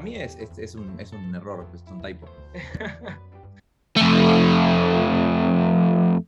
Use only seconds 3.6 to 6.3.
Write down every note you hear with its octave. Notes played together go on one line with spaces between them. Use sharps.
F2 A3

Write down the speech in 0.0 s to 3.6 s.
mí es, es, un, es un, error, es un typo.